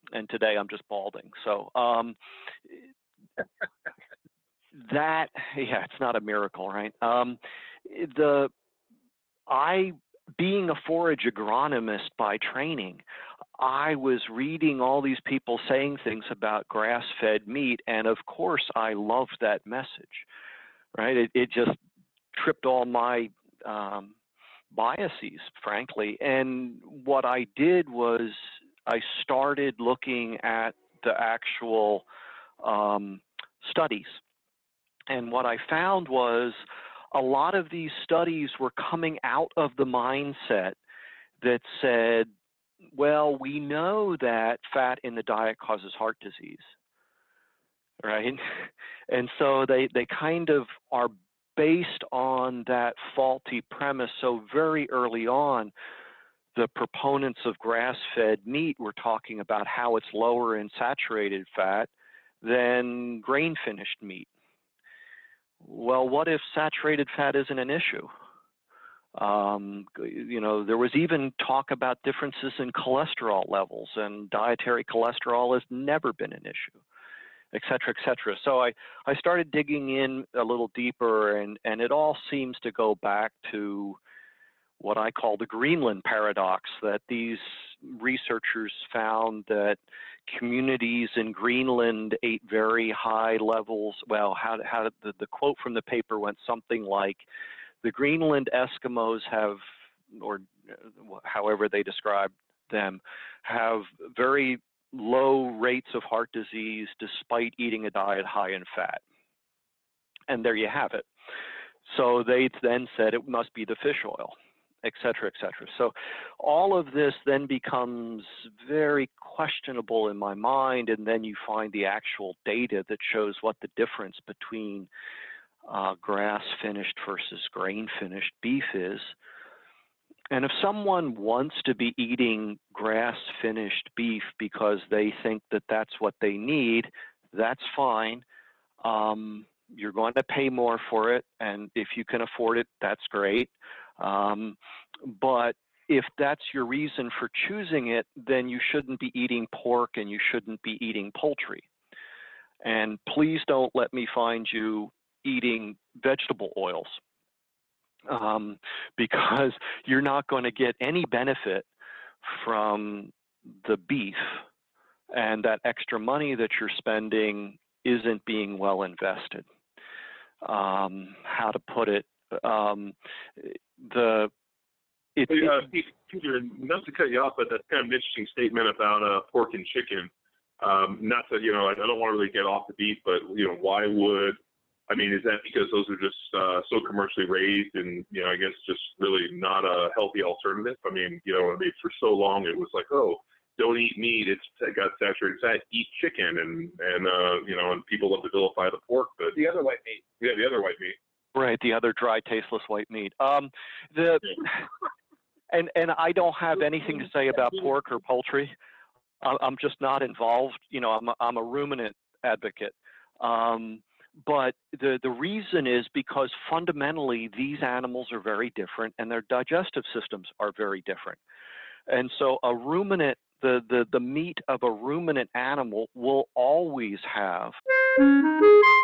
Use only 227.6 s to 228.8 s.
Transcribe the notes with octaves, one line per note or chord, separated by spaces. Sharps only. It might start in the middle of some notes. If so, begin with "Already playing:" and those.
C5
C#4
D#4
G#4
C6